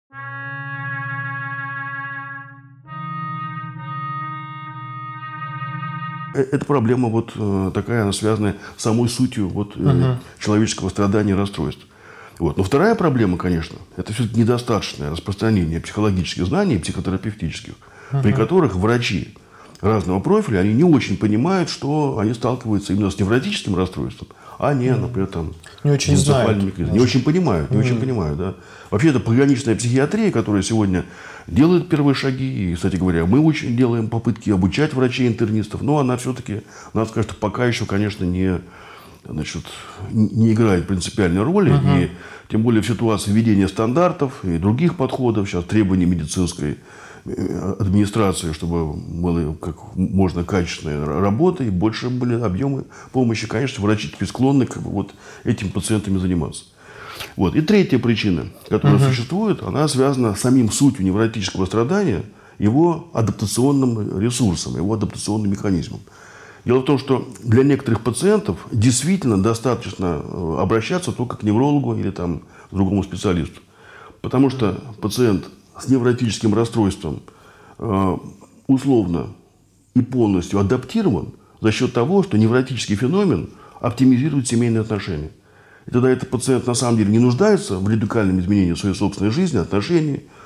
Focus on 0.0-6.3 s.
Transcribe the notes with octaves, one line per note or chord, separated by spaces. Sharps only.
B2 C#4
C#3
B2 D#3
B2 D#3
C#3 E3 D#4
B2 D#3
B2 D#3
C#3 D#4
D#4
B2 D#4
D#3
C#3
B2 D#3
C#3 E3